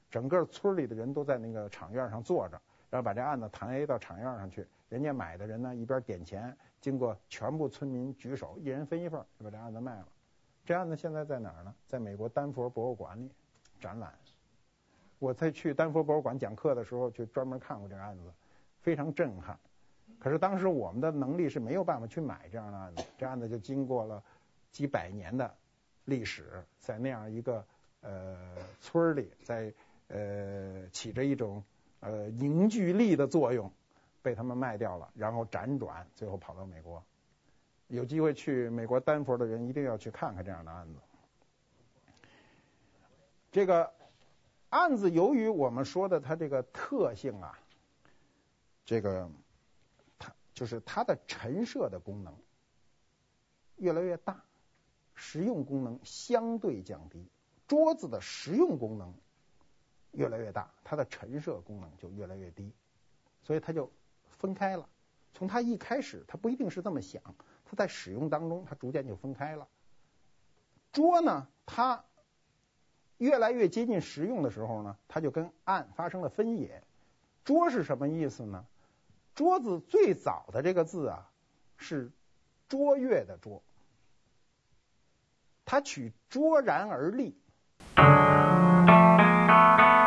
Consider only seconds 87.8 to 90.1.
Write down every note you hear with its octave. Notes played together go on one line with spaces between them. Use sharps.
D3 F#3 G#3
F3
G3 A3
G#3 A#3
A3 B3
A3 B3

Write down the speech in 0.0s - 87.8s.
整个村里的人都在那个场院上坐着，然后把这案子抬到场院上去。人家买的人呢，一边点钱，经过全部村民举手，一人分一份，就把这案子卖了。这案子现在在哪儿呢？在美国丹佛博物馆里展览。我在去丹佛博物馆讲课的时候，就专门看过这个案子，非常震撼。可是当时我们的能力是没有办法去买这样的案子，这案子就经过了几百年的历史，在那样一个呃村里，在呃起着一种呃凝聚力的作用。被他们卖掉了，然后辗转，最后跑到美国。有机会去美国丹佛的人一定要去看看这样的案子。这个案子由于我们说的它这个特性啊，这个它就是它的陈设的功能越来越大，实用功能相对降低。桌子的实用功能越来越大，它的陈设功能就越来越低，所以它就。分开了，从它一开始，它不一定是这么想，它在使用当中，它逐渐就分开了。桌呢，它越来越接近实用的时候呢，它就跟案发生了分野。桌是什么意思呢？桌子最早的这个字啊，是卓越的卓，它取卓然而立，